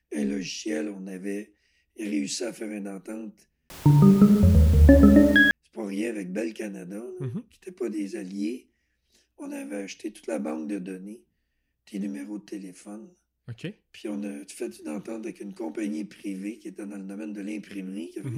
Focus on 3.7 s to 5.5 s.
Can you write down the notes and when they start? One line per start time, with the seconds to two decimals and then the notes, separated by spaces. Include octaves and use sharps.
3.86 D3
4.02 G3
4.22 G#3
4.43 F2
4.55 D#2
4.73 D2
4.89 C#4
5.03 G#3
5.16 D4
5.36 G#6